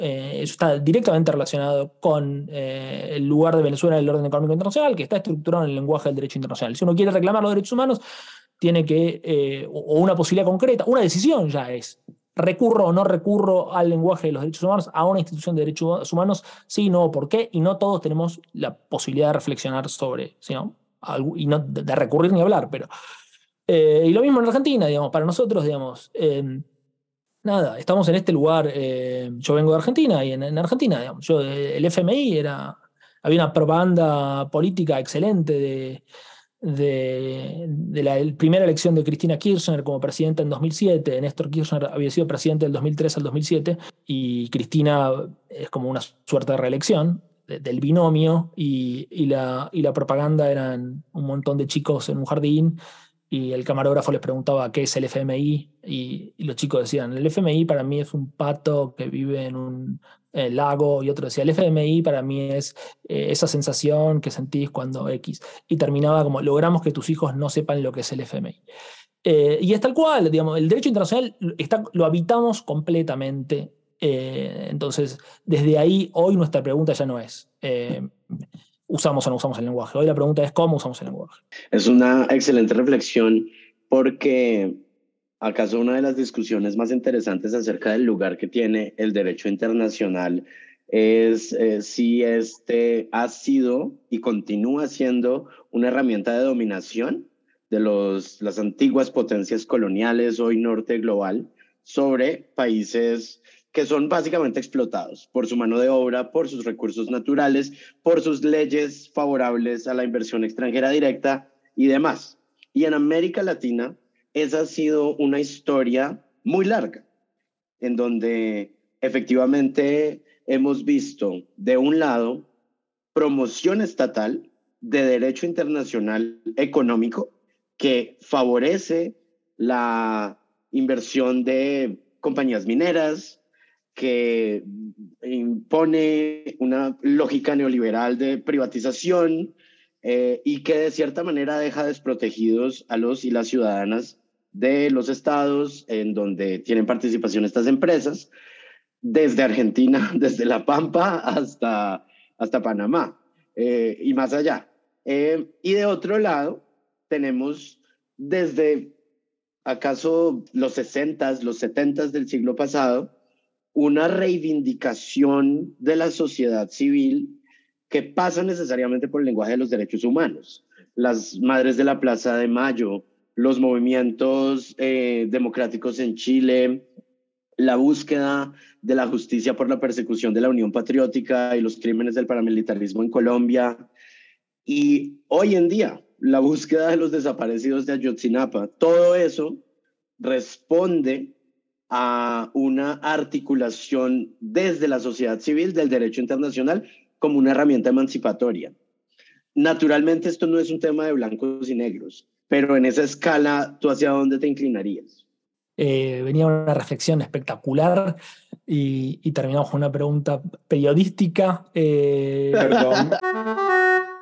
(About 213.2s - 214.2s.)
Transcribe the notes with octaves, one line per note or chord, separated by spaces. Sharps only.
F#4
A3
A3
G4
F#4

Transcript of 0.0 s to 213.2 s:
eso está directamente relacionado con el lugar de Venezuela en el orden económico internacional, que está estructurado en el lenguaje del derecho internacional. Si uno quiere reclamar los derechos humanos, tiene que, o una posibilidad concreta, una decisión ya es recurro o no recurro al lenguaje de los derechos humanos, a una institución de derechos humanos, sí, no, por qué, y no todos tenemos la posibilidad de reflexionar sobre, ¿sí, no? y no de, recurrir ni hablar, pero... Eh, y lo mismo en Argentina, digamos, para nosotros, digamos, em, nada, estamos en este lugar, eh, yo vengo de Argentina y en, Argentina, digamos, yo, el FMI era, había una propaganda política excelente de de, la primera elección de Cristina Kirchner como presidenta en 2007. Néstor Kirchner había sido presidente del 2003 al 2007 y Cristina es como una suerte de reelección del binomio y, y, la, y la propaganda eran un montón de chicos en un jardín y el camarógrafo les preguntaba qué es el FMI y, los chicos decían, el FMI para mí es un pato que vive en un lago y otro decía, el FMI para mí es eh, esa sensación que sentís cuando X y terminaba como, logramos que tus hijos no sepan lo que es el FMI. Eh, y es tal cual, digamos, el derecho internacional está, lo habitamos completamente. Eh, entonces, desde ahí, hoy nuestra pregunta ya no es usamos o no usamos el lenguaje. Hoy la pregunta es cómo usamos el lenguaje. Es una excelente reflexión porque acaso una de las discusiones más interesantes acerca del lugar que tiene el derecho internacional es eh, si este ha sido y continúa siendo una herramienta de dominación de los, las antiguas potencias coloniales, hoy norte global, sobre países que son básicamente explotados por su mano de obra, por sus recursos naturales, por sus leyes favorables a la inversión extranjera directa y demás. Y en América Latina, esa ha sido una historia muy larga, en donde efectivamente hemos visto, de un lado, promoción estatal de derecho internacional económico que favorece la inversión de compañías mineras, que impone una lógica neoliberal de privatización eh, y que de cierta manera deja desprotegidos a los y las ciudadanas de los estados en donde tienen participación estas empresas, desde Argentina, desde La Pampa hasta, hasta Panamá eh, y más allá. Eh, y de otro lado, tenemos desde acaso los 60, los 70 del siglo pasado, una reivindicación de la sociedad civil que pasa necesariamente por el lenguaje de los derechos humanos. Las madres de la Plaza de Mayo, los movimientos eh, democráticos en Chile, la búsqueda de la justicia por la persecución de la Unión Patriótica y los crímenes del paramilitarismo en Colombia. Y hoy en día, la búsqueda de los desaparecidos de Ayotzinapa, todo eso responde a una articulación desde la sociedad civil del derecho internacional como una herramienta emancipatoria. Naturalmente esto no es un tema de blancos y negros, pero en esa escala, ¿tú hacia dónde te inclinarías? Eh, venía una reflexión espectacular y, terminamos con una pregunta periodística. Eh, perdón,